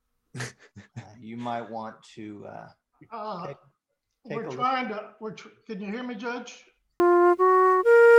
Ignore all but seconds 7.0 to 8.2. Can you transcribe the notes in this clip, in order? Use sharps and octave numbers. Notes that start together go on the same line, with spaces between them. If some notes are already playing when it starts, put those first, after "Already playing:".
Already playing: F4
F#4
A#4